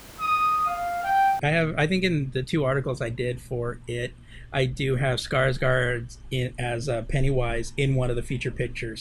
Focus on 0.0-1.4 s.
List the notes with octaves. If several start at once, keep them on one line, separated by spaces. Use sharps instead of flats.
D#6
F5
G5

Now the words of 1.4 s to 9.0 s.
I have. I think in the two articles I did for it, I do have Skarsgård in, as uh, Pennywise in one of the feature pictures.